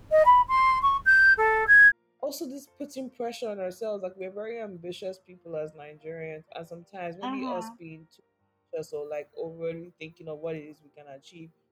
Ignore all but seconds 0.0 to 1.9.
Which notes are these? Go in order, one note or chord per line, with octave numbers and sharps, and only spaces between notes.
D#5
B5
C6
C#6
G6
A4
G#6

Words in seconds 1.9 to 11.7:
also this putting pressure on ourselves like we're very ambitious people as nigerians and sometimes maybe us Mhm. being too ambitious or like overly thinking of what it is we can achieve